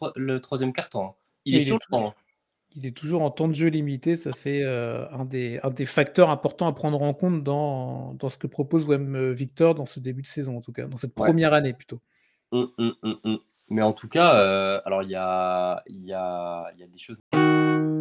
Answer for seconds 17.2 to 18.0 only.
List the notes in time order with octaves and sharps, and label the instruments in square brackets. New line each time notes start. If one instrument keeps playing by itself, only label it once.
[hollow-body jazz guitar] D#3 [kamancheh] F#4